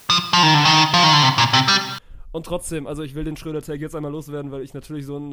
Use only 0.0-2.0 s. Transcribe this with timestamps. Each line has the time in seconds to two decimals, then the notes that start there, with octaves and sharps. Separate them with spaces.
0.10 F3
0.33 F3
0.43 D#3
0.54 D3
0.65 D#3
0.94 F3
1.03 D#3
1.13 D3
1.23 C3
1.38 A#2
1.53 C3
1.68 G3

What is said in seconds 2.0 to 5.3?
Und trotzdem, also ich will den Schröder-Tag jetzt einmal loswerden, weil ich natürlich so ein,